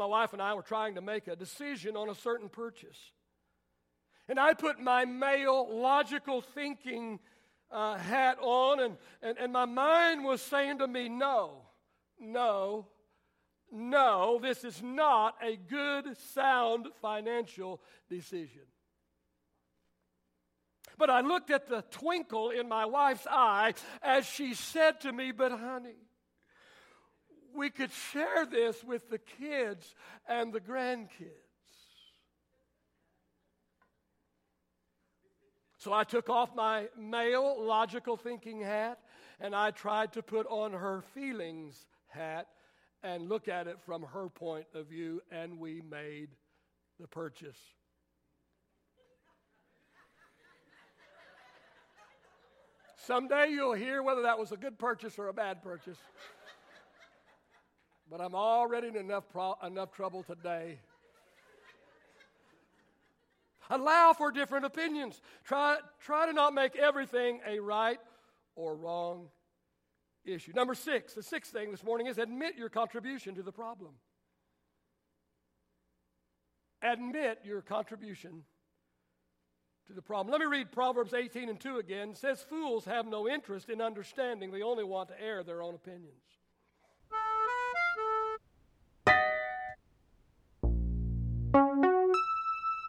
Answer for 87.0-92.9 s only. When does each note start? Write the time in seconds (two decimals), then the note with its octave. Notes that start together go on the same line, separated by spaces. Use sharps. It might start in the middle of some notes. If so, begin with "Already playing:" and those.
87.12 A4
87.47 B4
87.75 F5
87.97 A4
89.07 D#5 F#5 A6 B6
90.63 A#1
91.54 C#4
91.83 F#4
92.14 E6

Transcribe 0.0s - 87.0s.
my wife and I were trying to make a decision on a certain purchase. And I put my male logical thinking uh, hat on, and, and, and my mind was saying to me, No, no, no, this is not a good, sound financial decision. But I looked at the twinkle in my wife's eye as she said to me, But honey, we could share this with the kids and the grandkids. So I took off my male logical thinking hat and I tried to put on her feelings hat and look at it from her point of view, and we made the purchase. Someday you'll hear whether that was a good purchase or a bad purchase. But I'm already in enough, pro- enough trouble today. Allow for different opinions. Try, try to not make everything a right or wrong issue. Number six, the sixth thing this morning is admit your contribution to the problem. Admit your contribution to the problem. Let me read Proverbs 18 and 2 again. It says, Fools have no interest in understanding, they only want to air their own opinions.